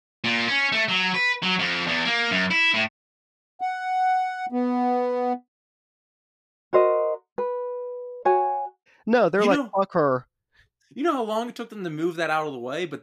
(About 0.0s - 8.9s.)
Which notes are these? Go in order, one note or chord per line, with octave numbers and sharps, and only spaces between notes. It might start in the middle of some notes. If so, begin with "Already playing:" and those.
A#2
C#4
A3
F#3
B4
F#3
F2
E2
A#3
F#2
E4
A2
F#5
B3
F#4 A#4 C5 D#5
B4
F#4 C#5 G#5